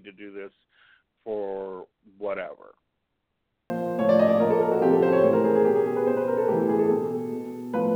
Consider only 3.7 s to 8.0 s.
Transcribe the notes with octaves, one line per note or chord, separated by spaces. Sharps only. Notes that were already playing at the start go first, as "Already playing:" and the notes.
Already playing: A#2 F3 C5
A2 F3 C#5
D5
D#5
D5
A#2 F3 A#4
A4
A#4
F#4
C3 F3 G4
A4
C5
C#5
A2 E3 C5
A#4
G#4
G#4
B2 G4
G#4
G#4
B4
B2 C5
B4
A#4
A4
A2 E3 G4
G4
G#4
A4
B2
B2
A2 F3 B4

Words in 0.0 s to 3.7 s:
to do this for whatever.